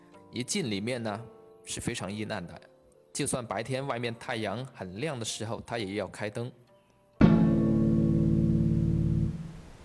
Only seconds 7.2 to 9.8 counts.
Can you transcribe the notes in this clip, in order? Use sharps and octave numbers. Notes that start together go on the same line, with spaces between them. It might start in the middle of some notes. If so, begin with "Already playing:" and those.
D1 E3 A3 C#4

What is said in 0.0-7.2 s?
一进里面呢，是非常阴暗的。就算白天外面太阳很亮的时候，它也要开灯。